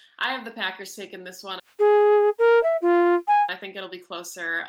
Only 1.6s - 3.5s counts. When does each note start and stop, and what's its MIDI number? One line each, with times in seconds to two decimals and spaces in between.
1.79 2.29 68
2.39 2.61 70
2.63 2.77 76
2.82 3.15 65
3.28 3.42 80